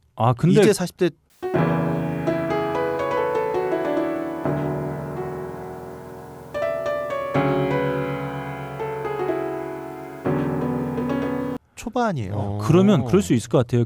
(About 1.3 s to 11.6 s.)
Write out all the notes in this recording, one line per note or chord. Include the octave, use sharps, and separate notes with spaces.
F#4
F#1 E2 C#3 E3 E4
E4
G#4
B4
C#5
B4
A4
A4
F#4
E4
D4
E4
E1 D2 D3 F#3 E4
F#4
D5
E5
D5
C#5
D2 C#3 F#3 C#5
B4
A4
G#4
F#4
E4
E1 E2 D3 F#3 C#4
B3
B3
C#4
B3